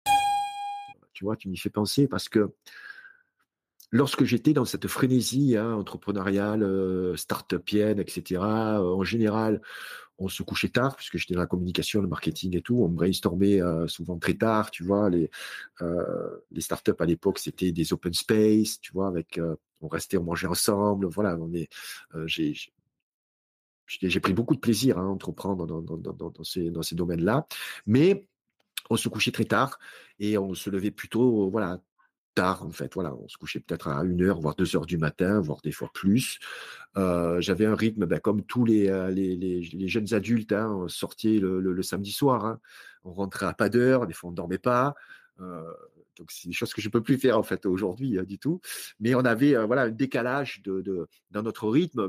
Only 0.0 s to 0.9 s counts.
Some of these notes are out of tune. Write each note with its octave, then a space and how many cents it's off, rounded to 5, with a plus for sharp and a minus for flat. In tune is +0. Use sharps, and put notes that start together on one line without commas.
G#5 -40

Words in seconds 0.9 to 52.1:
tu vois, tu m'y fais penser parce que lorsque j'étais dans cette frénésie hein, entrepreneuriale, euh, start-upienne, etc., euh, en général, on se couchait tard puisque j'étais dans la communication, le marketing et tout. On brainstormait euh, souvent très tard, tu vois. Les euh, les startups à l'époque, c'était des open space, tu vois, avec euh, on restait, on mangeait ensemble. Voilà, on est. j'ai j'ai pris beaucoup de plaisir à entreprendre dans, dans, dans, dans ces, dans ces domaines-là, mais on se couchait très tard et on se levait plutôt, voilà, en. Voilà, on se couchait peut-être à une heure, voire deux heures du matin, voire des fois plus. Euh, j'avais un rythme, ben, comme tous les, euh, les, jeunes adultes, hein, on sortait le, samedi soir. Hein. On rentrait à pas d'heure, des fois on dormait pas. Euh, donc c'est des choses que je peux plus faire en fait aujourd'hui hein, du tout. Mais on avait euh, voilà un décalage de, de, dans notre rythme.